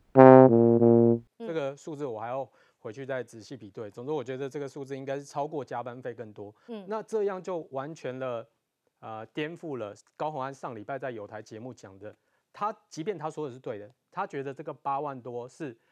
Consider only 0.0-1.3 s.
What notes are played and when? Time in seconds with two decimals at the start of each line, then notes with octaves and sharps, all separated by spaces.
0.17 C3
0.49 A#2
0.80 A#2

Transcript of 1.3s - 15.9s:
这个数字我还要回去再仔细比对。总之，我觉得这个数字应该是超过加班费更多。嗯，那这样就完全了。呃，颠覆了高鸿安上礼拜在有台节目讲的，他即便他说的是对的，他觉得这个八万多是